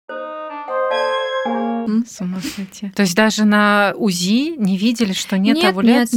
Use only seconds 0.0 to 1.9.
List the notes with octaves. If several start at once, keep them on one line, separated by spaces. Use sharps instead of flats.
D#4 C5
D4
C5 D#5 F#5
A4 D5 F5 A5 G#6
A#3 G#4 C#5 G#5